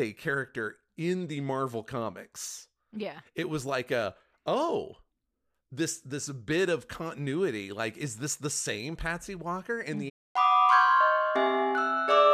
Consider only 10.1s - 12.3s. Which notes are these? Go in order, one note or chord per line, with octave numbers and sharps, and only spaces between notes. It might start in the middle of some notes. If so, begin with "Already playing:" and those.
F#5 B5 D6 D#6
C6 C#6 F6 G6 G#6
D#5
C4 G4 E5 G#5
E6 F#6
G#4 D5 E5 D6 E6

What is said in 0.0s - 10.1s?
a character in the Marvel comics, Yeah. it was like a oh this this bit of continuity like is this the same patsy walker? And the